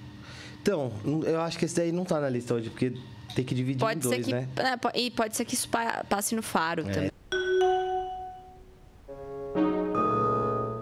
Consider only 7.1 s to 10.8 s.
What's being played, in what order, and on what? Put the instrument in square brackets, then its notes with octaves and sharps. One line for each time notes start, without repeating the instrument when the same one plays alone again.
[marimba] F#4
F#5
[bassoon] C#3
[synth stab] F#3 D#4 [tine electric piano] G#4
[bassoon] C#2 [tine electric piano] A#2 A3 [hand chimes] D#6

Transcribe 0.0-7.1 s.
Então, eu acho que esse daí não tá na lista hoje, porque tem que dividir Pode em ser dois, que. né? é, po- e pode ser que isso pa- passe no faro É, também.